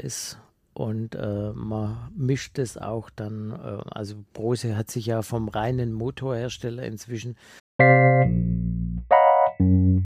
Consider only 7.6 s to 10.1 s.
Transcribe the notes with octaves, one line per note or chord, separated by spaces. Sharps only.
C3 C5 D5 F5 B6 C7
A#1
C#5 D#5 F5 F#5 A#5 B5
F#2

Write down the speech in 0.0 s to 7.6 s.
ist. Und äh, man mischt es auch dann, äh, also Brose hat sich ja vom reinen Motorhersteller inzwischen